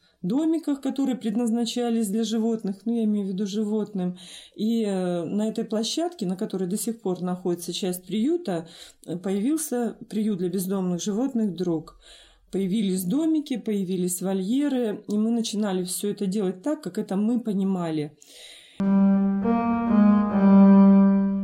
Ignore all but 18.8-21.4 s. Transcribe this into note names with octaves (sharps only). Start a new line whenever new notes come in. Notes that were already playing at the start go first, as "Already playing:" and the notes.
Already playing: G3
A#3
G#3
G3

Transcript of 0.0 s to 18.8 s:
домиках, которые предназначались для животных, ну, я имею в виду животным. И э, на этой площадке, на которой до сих пор находится часть приюта, появился приют для бездомных животных «Друг». Появились домики, появились вольеры, и мы начинали все это делать так, как это мы понимали.